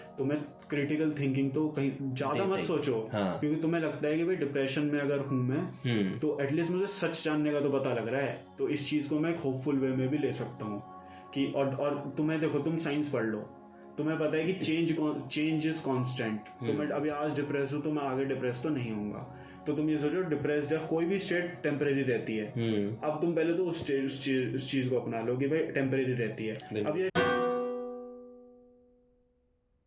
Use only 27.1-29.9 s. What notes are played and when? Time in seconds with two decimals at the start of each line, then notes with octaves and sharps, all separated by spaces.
27.15 B3 F#4 G4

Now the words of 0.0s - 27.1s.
तुम्हें क्रिटिकल थिंकिंग तो कहीं ज़्यादा मत सोचो। हाँ। क्योंकि तुम्हें लगता है कि भाई डिप्रेशन में अगर हूँ मैं हम्म। तो एटलीस्ट मुझे सच जानने का तो पता लग रहा है। तो इस चीज़ को मैं होपफुल वे में भी ले सकता हूँ। कि और और तुम्हें देखो तुम साइंस पढ़ लो। तुम्हें पता है कि चेंज चेंज इज़ कॉन्स्टेंट तो मैं अभी आज डिप्रेस हूँ तो मैं आगे डिप्रेस तो नहीं होऊँगा। तो तुम ये सोचो डिप्रेस जब कोई भी स्टेट टेम्परेरी रहती है हम्म। अब तुम पहले तो उस उस चीज़ को अपना लो कि भाई टेम्परेरी रहती है। अब ये